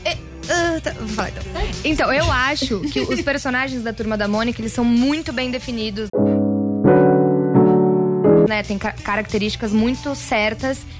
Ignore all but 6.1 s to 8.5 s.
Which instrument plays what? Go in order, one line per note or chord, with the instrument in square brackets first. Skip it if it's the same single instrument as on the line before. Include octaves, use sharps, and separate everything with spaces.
[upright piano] G#2 G#3 C#4 G#4 B4
D3 F#3 C#4 F#4 B4
D3 F#3 A3
E3 G#3 D4 G#4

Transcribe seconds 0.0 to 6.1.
Então. Então, eu acho que os personagens da Turma da Mônica, eles são muito bem definidos,